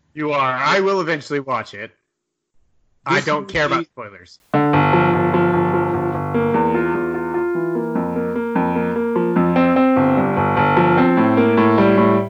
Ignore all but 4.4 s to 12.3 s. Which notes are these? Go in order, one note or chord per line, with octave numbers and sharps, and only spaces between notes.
D3
G1
F3
G1
F3
G1
F3
G1
G1
A#3
E2
F4
E2
F4
F4
E3
A#3
F2
A#3
A#3
F2
A#3
A#3
F3
F2
C4
C4
G1
G2
G1
G1
F3
C4
A2
A#3
A2
G3
A2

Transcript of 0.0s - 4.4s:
You are. I will eventually watch it. I don't care about spoilers.